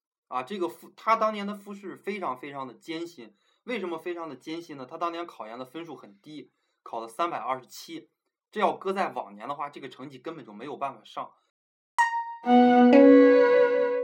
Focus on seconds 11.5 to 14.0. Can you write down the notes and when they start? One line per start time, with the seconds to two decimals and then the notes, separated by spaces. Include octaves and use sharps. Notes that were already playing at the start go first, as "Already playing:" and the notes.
11.98 A#5
12.45 B3 F#5
12.93 C#4 B4 C#5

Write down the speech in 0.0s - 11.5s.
啊。这个复他当年的复试非常非常的艰辛，为什么非常的艰辛呢？他当年考研的分数很低，考了三百二十七，这要搁在往年的话，这个成绩根本就没有办法上。